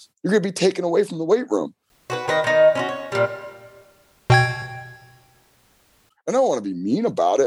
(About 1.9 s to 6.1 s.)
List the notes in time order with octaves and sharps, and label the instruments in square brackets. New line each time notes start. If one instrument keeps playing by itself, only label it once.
[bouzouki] F#4 G4 B4
D#3 B4 D#5
D#3 D#4
C#4 E4 F#4
C#5
A#2 G3
[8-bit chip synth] B2 G5 G#6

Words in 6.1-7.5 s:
And I don't want to be mean about it.